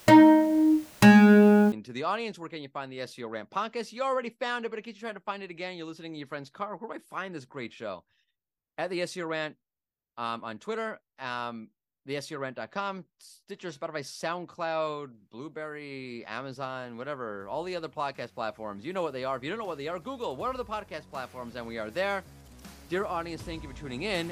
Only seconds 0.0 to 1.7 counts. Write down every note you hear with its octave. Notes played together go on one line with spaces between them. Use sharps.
D#4
G#3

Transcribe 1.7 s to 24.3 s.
And to the audience, where can you find the SEO Rant podcast? You already found it, but in case you're trying to find it again, you're listening in your friend's car. Where do I find this great show? At the SEO Rant um, on Twitter, um, the SEORant.com, Stitcher, Spotify, SoundCloud, Blubrry, Amazon, whatever, all the other podcast platforms. You know what they are. If you don't know what they are, Google what are the podcast platforms, and we are there. Dear audience, thank you for tuning in.